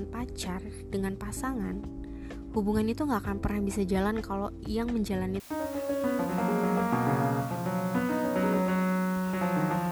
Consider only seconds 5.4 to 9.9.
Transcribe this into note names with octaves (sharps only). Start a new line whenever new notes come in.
D#4
C#4
C#4
C#4
B3
F3
F#3
A#3
G#3
F#3
A#3
B2
C#3
B2
F3
F#3
B3
D#4
C#4
F#3
G#3
F#3
F#3
F#3
F3
D#3
F3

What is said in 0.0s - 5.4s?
pacar, dengan pasangan, hubungan itu gak akan pernah bisa jalan kalau yang menjalani